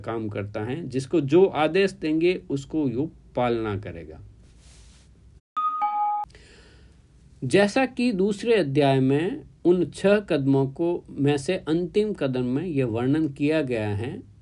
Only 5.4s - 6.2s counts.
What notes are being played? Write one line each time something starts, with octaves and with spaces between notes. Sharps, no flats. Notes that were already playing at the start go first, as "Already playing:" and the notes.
D#6
G#5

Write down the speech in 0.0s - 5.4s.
काम करता है, जिसको जो आदेश देंगे, उसको यू पालना करेगा।